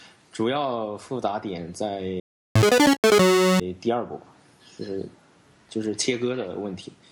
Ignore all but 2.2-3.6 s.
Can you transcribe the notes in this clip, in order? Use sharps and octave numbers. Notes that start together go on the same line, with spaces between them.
A2
G#3
B3
D4
C#4
A3
G#3
F#3